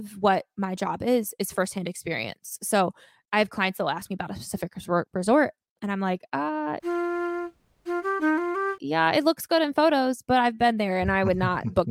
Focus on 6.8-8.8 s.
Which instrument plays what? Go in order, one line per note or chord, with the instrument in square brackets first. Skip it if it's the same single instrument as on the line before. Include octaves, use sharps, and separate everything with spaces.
[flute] F4
F4
G4
D#4
F4
G4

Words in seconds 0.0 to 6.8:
of what my job is, is firsthand experience. So I have clients that'll ask me about a specific resort, resort and I'm like, uh,